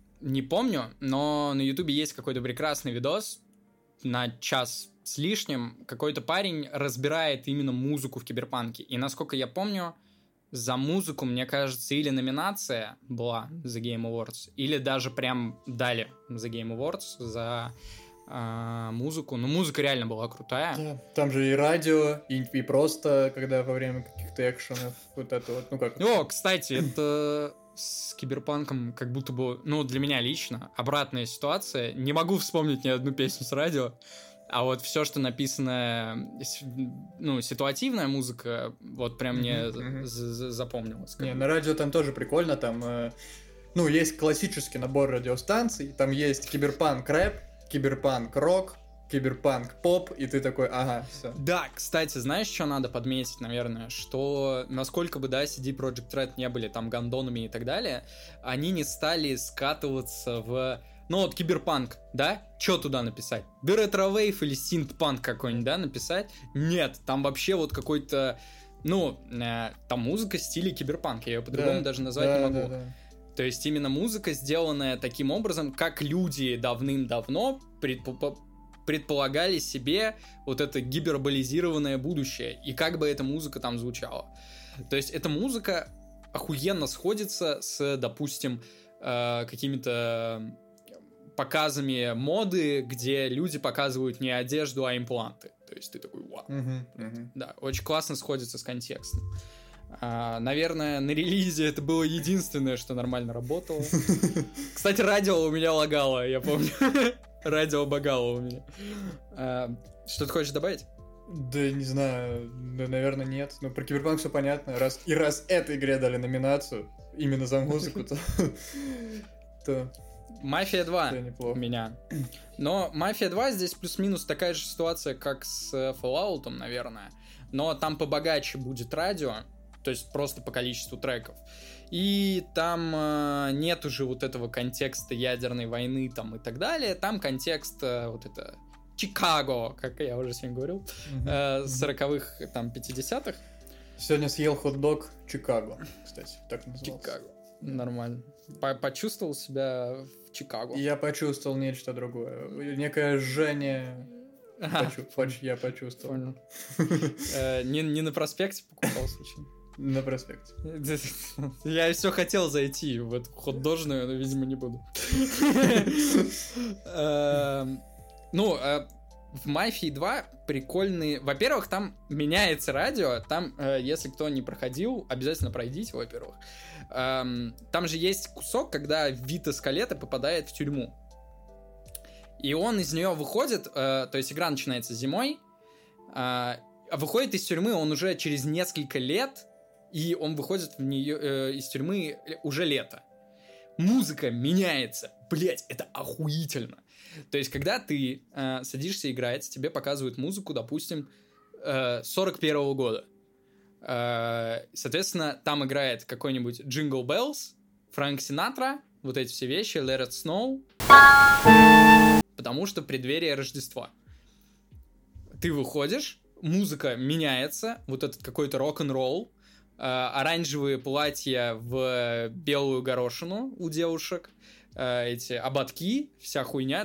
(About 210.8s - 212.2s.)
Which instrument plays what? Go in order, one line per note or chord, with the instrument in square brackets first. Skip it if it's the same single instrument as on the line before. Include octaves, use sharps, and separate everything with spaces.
[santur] G#5 C#6 [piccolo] F6
[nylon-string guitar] D#3 A3 [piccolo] A5